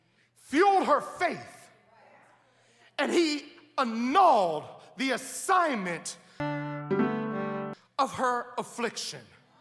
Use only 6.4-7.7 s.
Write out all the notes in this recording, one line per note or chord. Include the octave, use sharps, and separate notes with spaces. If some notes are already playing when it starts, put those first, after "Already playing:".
Already playing: D3 D4
G3
A3 B3
G3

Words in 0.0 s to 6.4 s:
fueled her faith, and he annulled the assignment